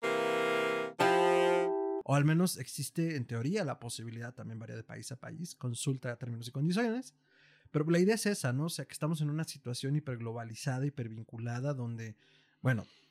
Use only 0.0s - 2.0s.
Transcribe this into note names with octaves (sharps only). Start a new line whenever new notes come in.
C3 E3 A#3
F3 E4 G4 A5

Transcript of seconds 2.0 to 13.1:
O al menos existe en teoría la posibilidad, también varía de país a país, consulta términos y condiciones. Pero la idea es esa, ¿no? O sea, que estamos en una situación hiperglobalizada, hipervinculada, donde, bueno,